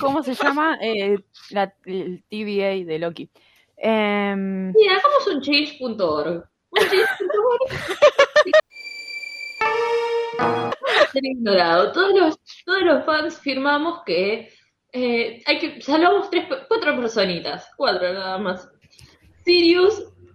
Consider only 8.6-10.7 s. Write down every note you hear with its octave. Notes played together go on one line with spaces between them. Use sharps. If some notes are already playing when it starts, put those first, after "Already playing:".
D7
A4 A#4 D5
A#2 E3 B3 G#5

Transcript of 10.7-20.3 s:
ser ignorado. Todos los, todos los fans firmamos que eh, hay que salvamos tres, cuatro personitas, cuatro nada más. Sirius,